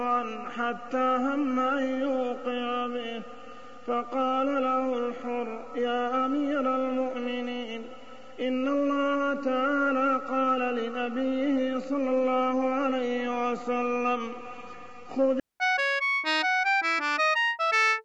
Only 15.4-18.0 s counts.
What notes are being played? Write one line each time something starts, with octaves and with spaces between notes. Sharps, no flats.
F#5
C#5
C#6
D#4
F#5
G5
E4
D4
D#5
A#5
E5
A4